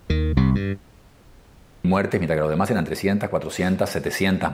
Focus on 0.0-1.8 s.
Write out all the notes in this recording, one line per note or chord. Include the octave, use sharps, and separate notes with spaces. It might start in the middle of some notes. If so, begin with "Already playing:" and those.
D#2 D#3
C2 C3
G2